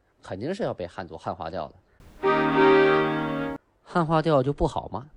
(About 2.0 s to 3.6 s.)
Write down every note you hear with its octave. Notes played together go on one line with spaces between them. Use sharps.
D#3 A#3 C#4 D#4 G4
D#4 G4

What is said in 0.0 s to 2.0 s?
肯定是要被汉族汉化掉的。